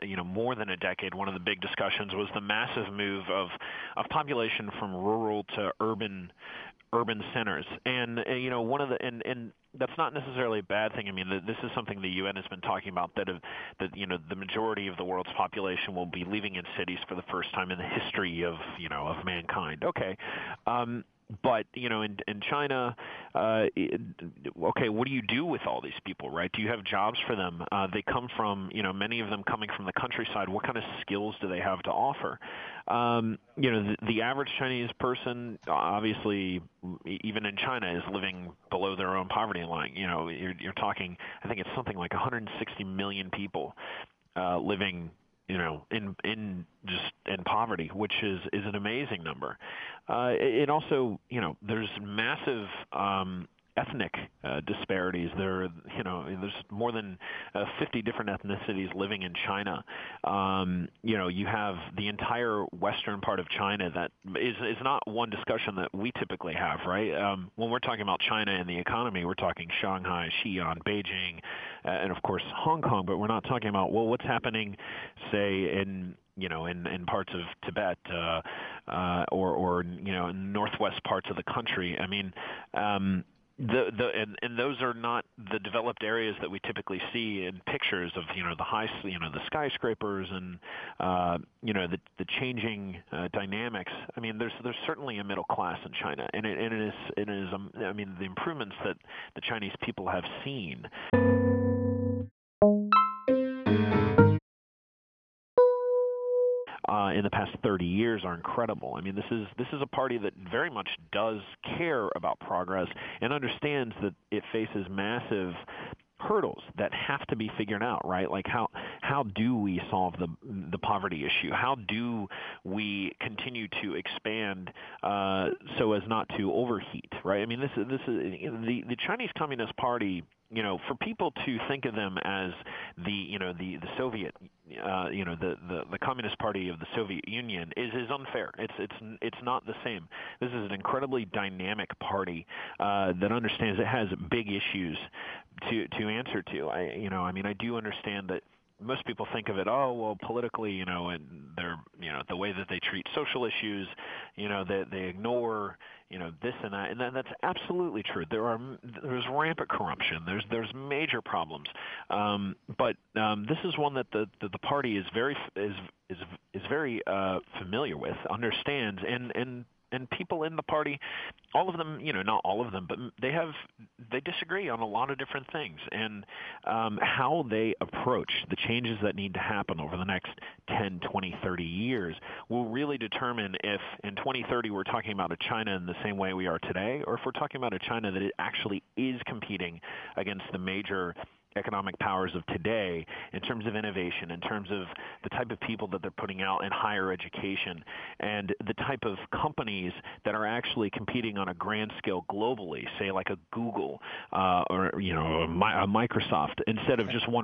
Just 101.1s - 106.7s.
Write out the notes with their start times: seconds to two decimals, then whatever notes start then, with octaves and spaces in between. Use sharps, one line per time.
101.13 G2 A#3 C4 B4 A6
102.62 G#3
102.92 C6 E6
103.28 C4
103.66 G#2 A3
103.91 F1 G#2 A4
104.18 G#2 D#3 A#4
105.58 B4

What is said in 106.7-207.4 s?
uh, in the past 30 years are incredible. I mean, this is this is a party that very much does care about progress and understands that it faces massive hurdles that have to be figured out, right? Like how how do we solve the the poverty issue? How do we continue to expand uh, so as not to overheat, right? I mean, this this is the the Chinese Communist Party you know, for people to think of them as the, you know, the the Soviet, uh, you know, the, the the Communist Party of the Soviet Union is is unfair. It's it's it's not the same. This is an incredibly dynamic party uh, that understands it has big issues to to answer to. I, you know, I mean, I do understand that most people think of it, oh well, politically, you know, and they're, you know, the way that they treat social issues, you know, that they, they ignore, you know, this and that, and then that's absolutely true. There are there's rampant corruption. There's there's major problems, um, but um, this is one that the, the the party is very is is is very uh, familiar with, understands, and and and people in the party, all of them, you know, not all of them, but they have they disagree on a lot of different things, and um, how they approach the changes that need to happen over the next 10, 20, 30 years will really determine if in 2030 we're talking about a China in the same way we are today, or if we're talking about a China that actually is competing against the major economic powers of today in terms of innovation, in terms of the type of people that they're putting out in higher education, and the type of companies that are actually competing on a grand scale globally, say like a Google uh, or you know a, Microsoft, instead of just one